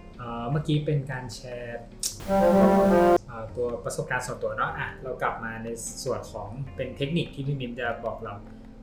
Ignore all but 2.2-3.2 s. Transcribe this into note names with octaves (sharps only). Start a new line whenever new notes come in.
G3
F3
G3
A3
G3
F3